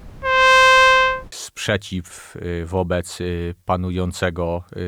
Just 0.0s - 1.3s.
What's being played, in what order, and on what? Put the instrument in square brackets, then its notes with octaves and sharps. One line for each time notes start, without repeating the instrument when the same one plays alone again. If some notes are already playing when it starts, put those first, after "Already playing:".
[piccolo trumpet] C5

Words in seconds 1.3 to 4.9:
sprzeciw wobec panującego